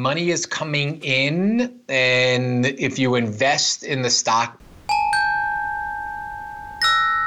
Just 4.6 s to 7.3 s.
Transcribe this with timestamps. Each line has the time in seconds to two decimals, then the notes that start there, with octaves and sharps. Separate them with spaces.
4.89 G#5 A5
5.13 G6
6.82 E6 F#6 A#6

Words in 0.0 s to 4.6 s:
money is coming in, and if you invest in the stock